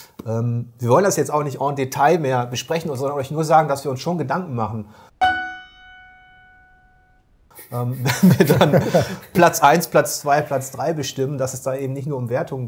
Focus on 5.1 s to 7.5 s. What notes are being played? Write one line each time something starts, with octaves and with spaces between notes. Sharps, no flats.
F#5 F#6